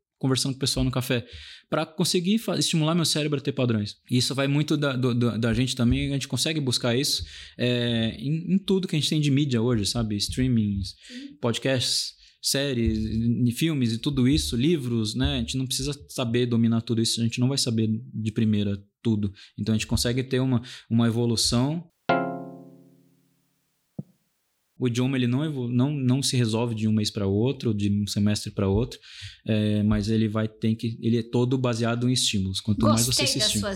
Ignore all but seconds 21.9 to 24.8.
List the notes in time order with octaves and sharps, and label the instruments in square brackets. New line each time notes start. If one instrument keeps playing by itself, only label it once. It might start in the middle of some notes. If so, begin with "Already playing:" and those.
[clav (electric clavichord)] C#3 F3 C4 E4 F5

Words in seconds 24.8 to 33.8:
O idioma ele não, não, não se resolve de um mês para outro, de um semestre para outro, é, mas ele vai ter que ele é todo baseado em estímulos. Quanto Gostei mais você se das estimula.